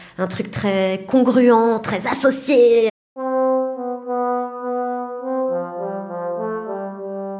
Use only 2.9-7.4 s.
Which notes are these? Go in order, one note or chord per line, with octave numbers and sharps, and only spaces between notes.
C4
B3
B3
B3
C4
F3
G3
F3
A3
G3
G3